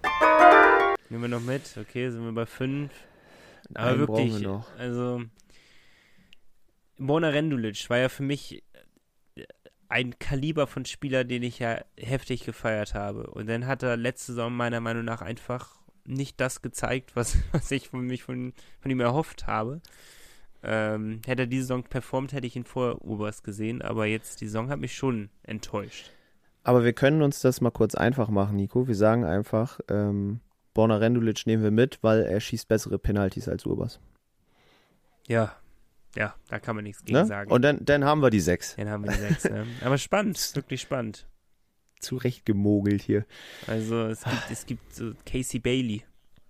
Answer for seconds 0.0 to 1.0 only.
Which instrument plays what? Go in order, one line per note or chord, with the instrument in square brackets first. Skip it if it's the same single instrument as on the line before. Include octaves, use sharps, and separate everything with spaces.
[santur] A5 C6 D6
D#4 B4 C#5 D#6
D#4 F4 B4 F5
G4 A4 A5 D6
A#4
C#6